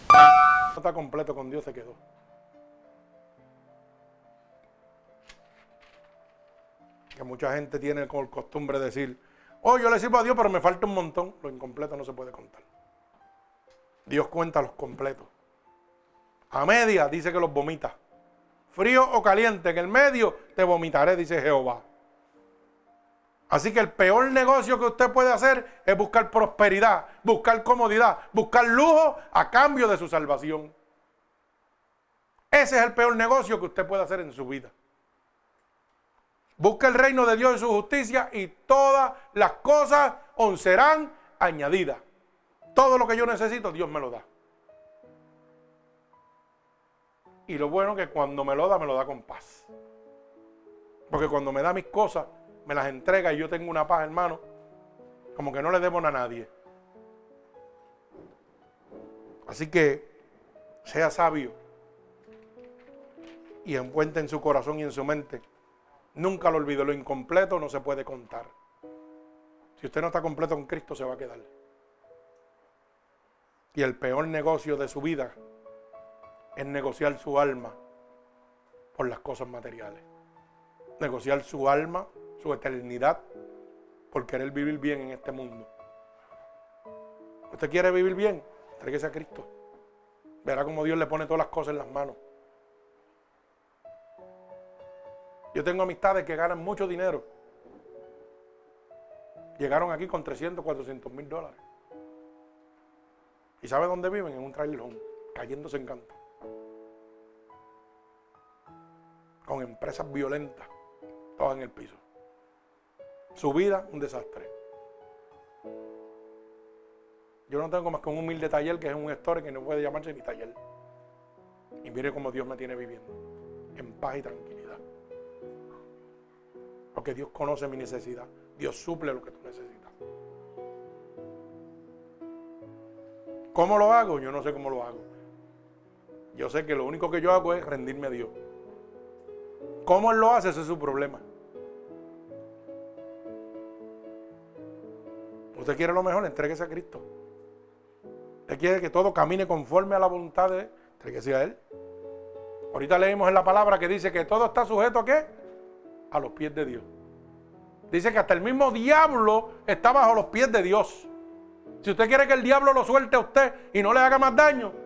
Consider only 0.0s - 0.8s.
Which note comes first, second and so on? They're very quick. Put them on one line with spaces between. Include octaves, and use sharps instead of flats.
D6 F#5 E6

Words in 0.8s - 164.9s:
está completo con Dios, se quedó. Que mucha gente tiene como costumbre decir, oh, yo le sirvo a Dios, pero me falta un montón. Lo incompleto no se puede contar. Dios cuenta los completos. A media dice que los vomita. Frío o caliente, en el medio te vomitaré, dice Jehová. Así que el peor negocio que usted puede hacer es buscar prosperidad, buscar comodidad, buscar lujo a cambio de su salvación. Ese es el peor negocio que usted puede hacer en su vida. Busca el reino de Dios y su justicia y todas las cosas os serán añadidas. Todo lo que yo necesito, Dios me lo da. Y lo bueno es que cuando me lo da, me lo da con paz. Porque cuando me da mis cosas, me las entrega y yo tengo una paz, hermano, como que no le debo a nadie. Así que sea sabio y encuentre en su corazón y en su mente. Nunca lo olvide, lo incompleto no se puede contar. Si usted no está completo con Cristo, se va a quedar. Y el peor negocio de su vida es negociar su alma por las cosas materiales. Negociar su alma su eternidad por querer vivir bien en este mundo. ¿Usted quiere vivir bien? Tráigase a Cristo. Verá cómo Dios le pone todas las cosas en las manos. Yo tengo amistades que ganan mucho dinero. Llegaron aquí con 300, 400 mil dólares. ¿Y sabe dónde viven? En un trailer home, cayéndose en canto. Con empresas violentas, todas en el piso. Su vida, un desastre. Yo no tengo más que un humilde taller que es un store que no puede llamarse ni taller. Y mire cómo Dios me tiene viviendo. En paz y tranquilidad. Porque Dios conoce mi necesidad. Dios suple lo que tú necesitas. ¿Cómo lo hago? Yo no sé cómo lo hago. Yo sé que lo único que yo hago es rendirme a Dios. ¿Cómo Él lo hace? Ese es su problema. Usted quiere lo mejor, entréguese a Cristo. Usted quiere que todo camine conforme a la voluntad de Él, entréguese a Él. Ahorita leímos en la palabra que dice que todo está sujeto a qué? A los pies de Dios. Dice que hasta el mismo diablo está bajo los pies de Dios. Si usted quiere que el diablo lo suelte a usted y no le haga más daño,